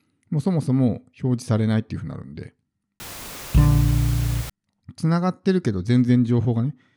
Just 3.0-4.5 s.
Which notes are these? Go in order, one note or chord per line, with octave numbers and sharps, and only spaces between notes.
A#1 D3